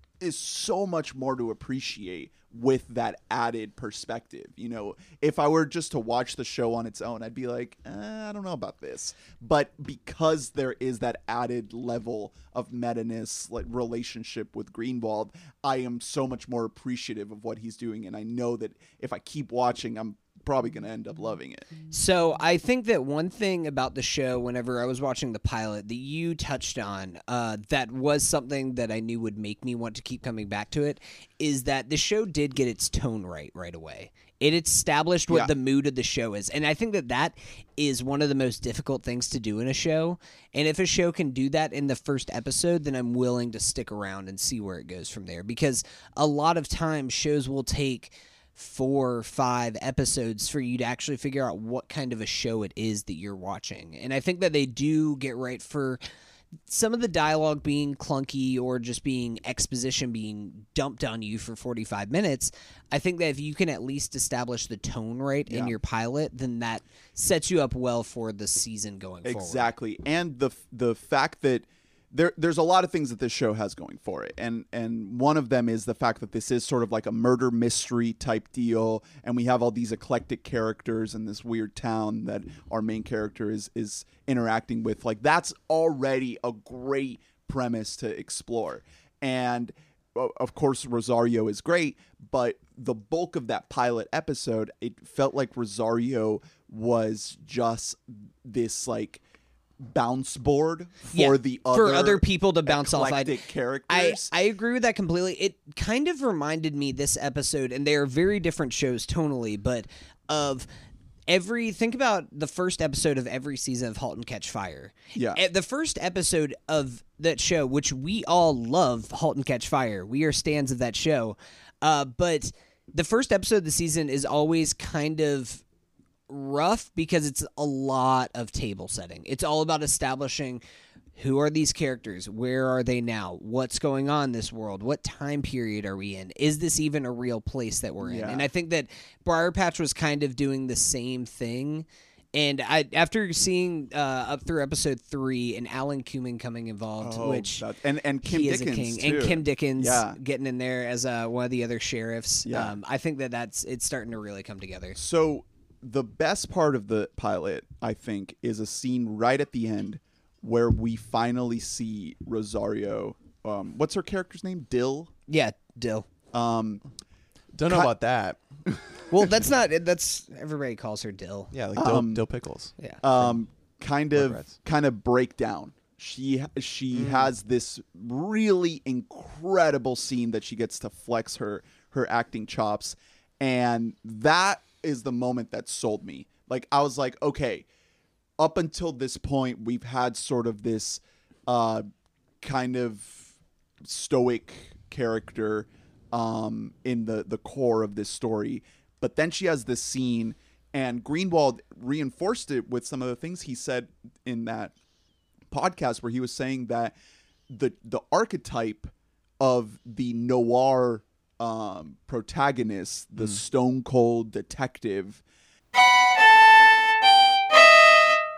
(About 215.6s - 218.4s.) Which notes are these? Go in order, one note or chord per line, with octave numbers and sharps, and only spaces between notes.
F#5 B5
A4 A5
G5
D#5 E5